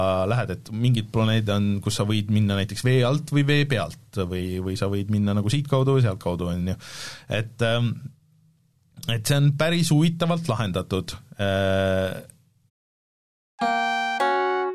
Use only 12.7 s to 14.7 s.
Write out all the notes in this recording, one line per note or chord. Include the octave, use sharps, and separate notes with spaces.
A#3 G5
C#4 F#4 F#5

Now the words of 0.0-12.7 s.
lähed, et mingid planeedid on, kus sa võid minna näiteks vee alt või vee pealt või, või sa võid minna nagu siitkaudu või sealtkaudu, on ju. et ähm, et see on päris huvitavalt lahendatud äh,